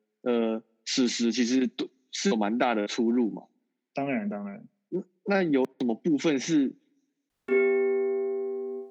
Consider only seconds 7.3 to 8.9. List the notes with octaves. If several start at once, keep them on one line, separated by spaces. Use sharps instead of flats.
B3 G4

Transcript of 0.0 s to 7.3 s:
呃史实其实都是有蛮大的出入嘛。当然，当然。那有什么部分是